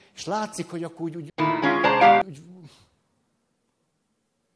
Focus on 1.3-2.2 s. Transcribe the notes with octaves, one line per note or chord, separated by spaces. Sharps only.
A#2 D#3 A3 E4
G#3 C#4 F4
C3 G#3 C5 D5 A5 A#5
B2 F3 G#3 G4 F5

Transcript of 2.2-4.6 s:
úgy